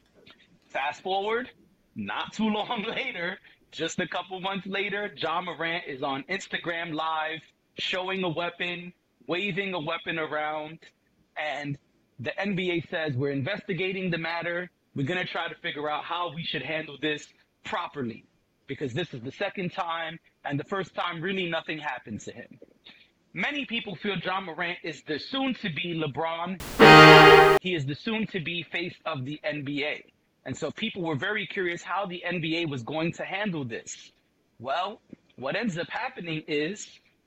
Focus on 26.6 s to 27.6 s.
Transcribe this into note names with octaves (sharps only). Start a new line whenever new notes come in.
D#3 G4 G#4 D#5 F5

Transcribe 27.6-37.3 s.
He is the soon to be face of the NBA. And so people were very curious how the NBA was going to handle this. Well, what ends up happening is